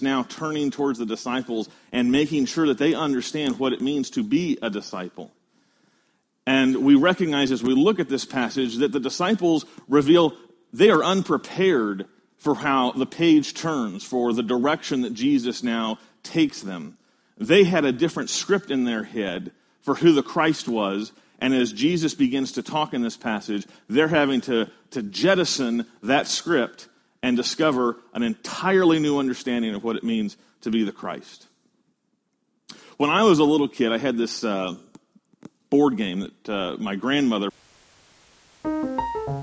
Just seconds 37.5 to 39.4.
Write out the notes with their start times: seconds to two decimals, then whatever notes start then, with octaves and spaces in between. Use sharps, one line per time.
38.65 D#4
38.83 C4
38.98 A#5
39.15 A4
39.27 C#3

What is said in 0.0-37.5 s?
now turning towards the disciples and making sure that they understand what it means to be a disciple. And we recognize as we look at this passage that the disciples reveal they are unprepared for how the page turns, for the direction that Jesus now takes them. They had a different script in their head for who the Christ was, And as Jesus begins to talk in this passage, they're having to, to jettison that script and discover an entirely new understanding of what it means to be the Christ. When I was a little kid, I had this uh, board game that uh, my grandmother